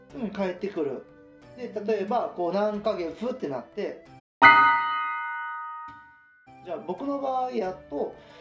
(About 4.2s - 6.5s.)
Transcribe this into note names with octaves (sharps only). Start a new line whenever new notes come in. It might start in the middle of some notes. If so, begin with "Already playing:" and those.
A#5 D#6 F#6 B6 C7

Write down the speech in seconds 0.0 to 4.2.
うん、返ってくる。で例えばこう何ヶ月ってなって